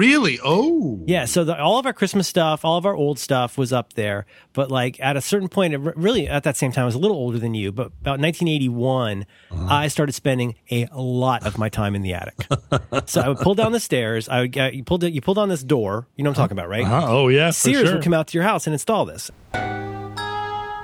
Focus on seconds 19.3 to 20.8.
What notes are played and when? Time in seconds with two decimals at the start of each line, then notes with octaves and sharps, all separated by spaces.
19.54 G#2 G4 F#5
20.17 G#4 A#5 E6 G#6